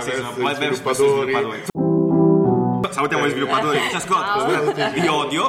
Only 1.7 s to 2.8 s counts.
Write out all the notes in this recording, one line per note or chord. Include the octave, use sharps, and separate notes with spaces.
E3 G3 C4 E4
E3 G3 C4 E4
B2 F#3 B3 F#4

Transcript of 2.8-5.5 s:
Salutiamo gli sviluppatori che ci ascoltano. Vi odio,